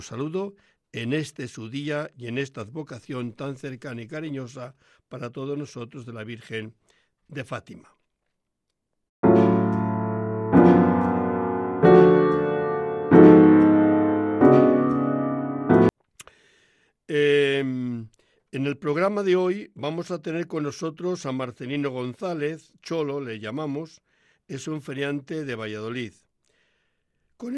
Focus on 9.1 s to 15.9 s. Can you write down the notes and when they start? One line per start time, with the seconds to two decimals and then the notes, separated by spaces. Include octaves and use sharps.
9.23 A2 F#3 C#4 F4
10.53 F#2 F3 B3 D4 F4
11.82 D3 F3 A3 D4 F#4
13.11 G#2 F3 B3 F#4 A4
14.41 C#3 G#3 B3 D4 F#4
15.69 A2 F3 B3 F#4